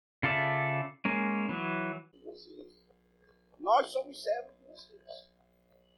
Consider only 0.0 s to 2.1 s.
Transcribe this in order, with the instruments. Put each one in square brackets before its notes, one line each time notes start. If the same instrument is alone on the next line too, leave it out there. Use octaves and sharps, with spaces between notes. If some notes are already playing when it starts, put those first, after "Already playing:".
[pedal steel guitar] C#3 F4 A4 D5 E5
G#3 A#3 C#4
E3 F#3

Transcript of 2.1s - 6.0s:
de vocês. Nós somos servos de vocês.